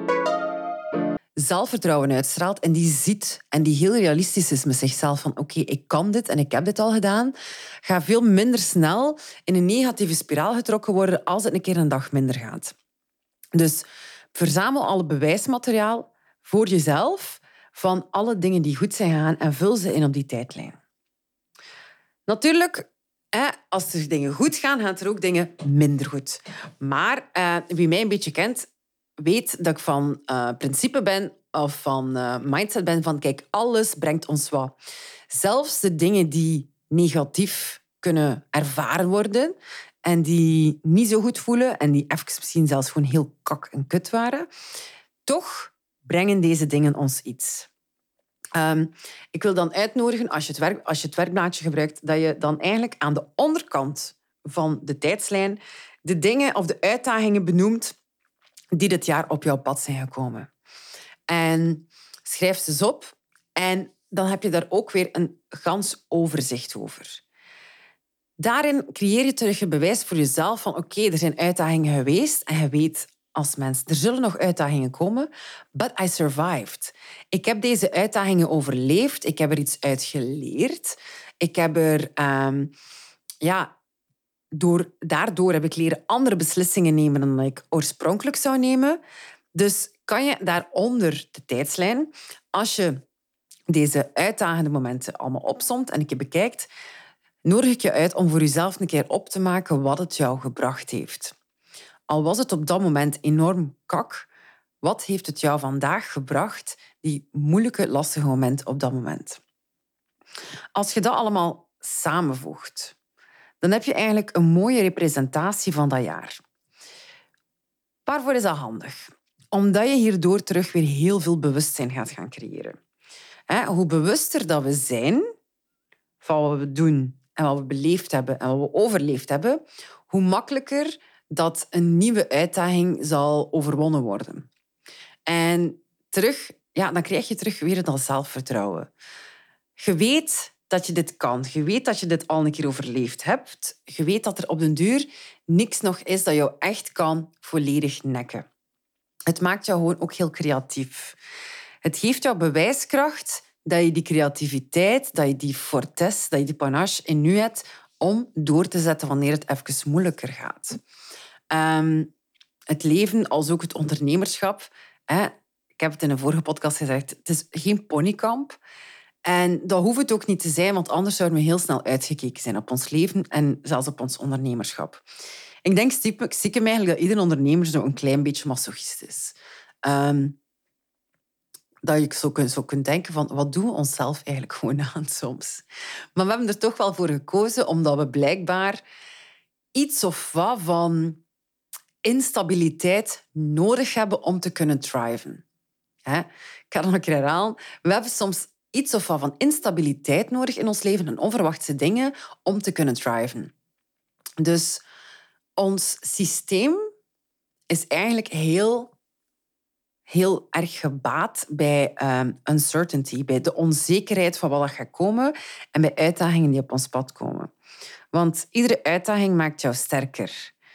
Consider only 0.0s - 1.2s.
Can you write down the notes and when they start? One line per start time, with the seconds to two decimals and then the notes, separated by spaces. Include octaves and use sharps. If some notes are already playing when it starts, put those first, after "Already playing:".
Already playing: F3 G#3 C#4 E4 A4
0.08 B4 C#5
0.26 D#5 F5
0.92 D3 F3 A3 D4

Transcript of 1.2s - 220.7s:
zelfvertrouwen uitstraalt en die ziet en die heel realistisch is met zichzelf van oké, ik kan dit en ik heb dit al gedaan, gaat veel minder snel in een negatieve spiraal getrokken worden als het een keer een dag minder gaat. Dus verzamel alle bewijsmateriaal voor jezelf van alle dingen die goed zijn gegaan en vul ze in op die tijdlijn. Natuurlijk, als er dingen goed gaan, gaan er ook dingen minder goed. Maar eh, wie mij een beetje kent, weet dat ik van uh, principe ben of van uh, mindset ben van kijk, alles brengt ons wat. Zelfs de dingen die negatief kunnen ervaren worden en die niet zo goed voelen en die even misschien zelfs gewoon heel kak en kut waren, toch brengen deze dingen ons iets. Um, ik wil dan uitnodigen, als je, het werk, als je het werkblaadje gebruikt, dat je dan eigenlijk aan de onderkant van de tijdslijn de dingen of de uitdagingen benoemt die dit jaar op jouw pad zijn gekomen. En schrijf ze eens op en dan heb je daar ook weer een gans overzicht over. Daarin creëer je terug een bewijs voor jezelf van oké, er zijn uitdagingen geweest en je weet als mens, er zullen nog uitdagingen komen, but I survived. Ik heb deze uitdagingen overleefd, ik heb er iets uit geleerd, ik heb er, um, ja, door, daardoor heb ik leren andere beslissingen nemen dan ik oorspronkelijk zou nemen. Dus kan je daaronder de tijdslijn, als je deze uitdagende momenten allemaal opsomt en je bekijkt, nodig ik je uit om voor jezelf een keer op te maken wat het jou gebracht heeft. Al was het op dat moment enorm kak, wat heeft het jou vandaag gebracht, die moeilijke, lastige moment op dat moment? Als je dat allemaal samenvoegt, dan heb je eigenlijk een mooie representatie van dat jaar. Waarvoor is dat handig? Omdat je hierdoor terug weer heel veel bewustzijn gaat gaan creëren. Hoe bewuster dat we zijn van wat we doen en wat we beleefd hebben en wat we overleefd hebben, hoe makkelijker dat een nieuwe uitdaging zal overwonnen worden. En terug, ja, dan krijg je terug weer dat zelfvertrouwen. Je weet dat je dit kan. Je weet dat je dit al een keer overleefd hebt. Je weet dat er op den duur niks nog is dat jou echt kan volledig nekken. Het maakt jou gewoon ook heel creatief. Het geeft jou bewijskracht dat je die creativiteit, dat je die fortes, dat je die panache in nu hebt om door te zetten wanneer het even moeilijker gaat. Ehm, het leven als ook het ondernemerschap. Hè, ik heb het in een vorige podcast gezegd, het is geen ponykamp. En dat hoeft het ook niet te zijn, want anders zouden we heel snel uitgekeken zijn op ons leven en zelfs op ons ondernemerschap. Ik denk stiekem eigenlijk dat ieder ondernemer zo een klein beetje masochist is. Ehm, dat je zo kunt, denken van, wat doen we onszelf eigenlijk gewoon aan soms? Maar we hebben er toch wel voor gekozen, omdat we blijkbaar iets of wat van instabiliteit nodig hebben om te kunnen thriven. Ik ga nog een keer herhalen. We hebben soms iets of van instabiliteit nodig in ons leven en onverwachte dingen om te kunnen thriven. Dus ons systeem is eigenlijk heel, heel erg gebaat bij um, uncertainty, bij de onzekerheid van wat er gaat komen en bij uitdagingen die op ons pad komen. Want iedere uitdaging maakt jou sterker.